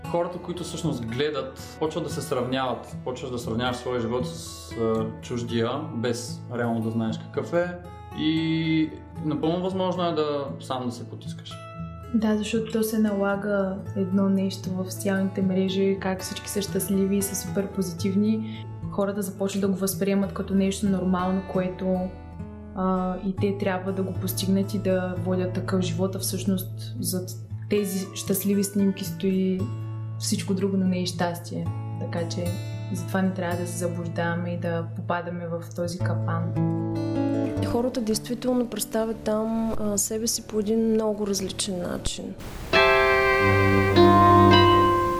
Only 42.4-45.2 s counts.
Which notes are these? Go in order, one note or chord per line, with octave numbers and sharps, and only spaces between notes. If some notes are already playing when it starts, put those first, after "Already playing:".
G4 C5 E5 G#5 A5
G2
D#4 F4
C5 B5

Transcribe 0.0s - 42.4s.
Хората, които всъщност гледат, почват да се сравняват, почваш да сравняваш своя живот с чуждия, без реално да знаеш какъв е и напълно възможно е да сам да се потискаш. Да, защото то се налага едно нещо в социалните мрежи, как всички са щастливи и са супер позитивни. Хората започват да го възприемат като нещо нормално, което а, и те трябва да го постигнат и да водят такъв живота. Всъщност зад тези щастливи снимки стои всичко друго, но не е щастие. Така че затова не трябва да се заблуждаваме и да попадаме в този капан. Хората действително представят там себе си по един много различен начин.